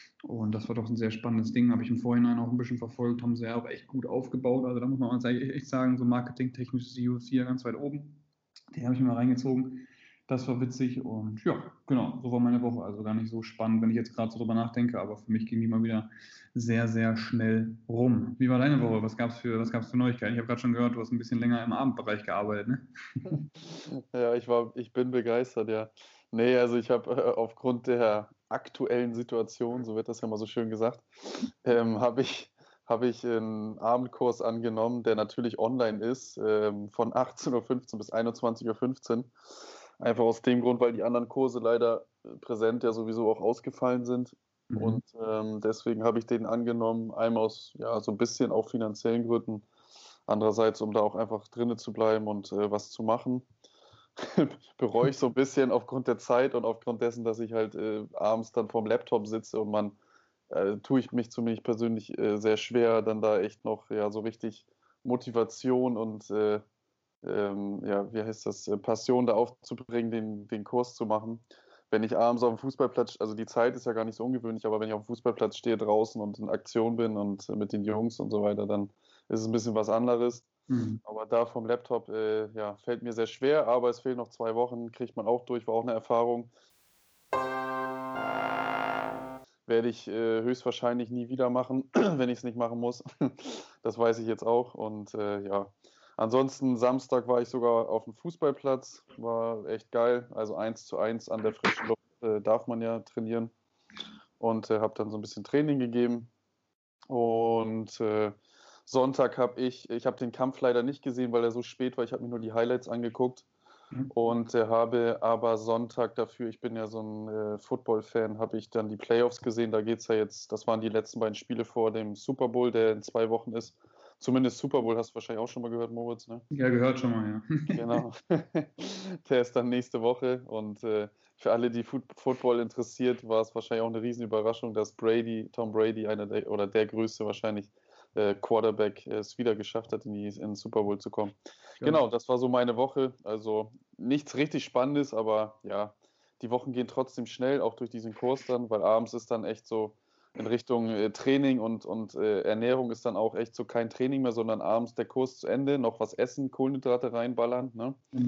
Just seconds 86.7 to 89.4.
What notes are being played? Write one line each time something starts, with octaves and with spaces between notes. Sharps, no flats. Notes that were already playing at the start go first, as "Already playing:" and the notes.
C3 G4 C5
A1 F5